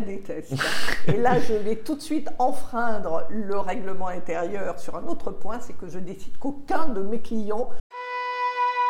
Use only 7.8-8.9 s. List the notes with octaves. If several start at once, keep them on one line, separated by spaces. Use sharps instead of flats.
B4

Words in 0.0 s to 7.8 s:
déteste. Et là, je vais tout de suite enfreindre le règlement intérieur sur un autre point, c'est que je décide qu'aucun de mes clients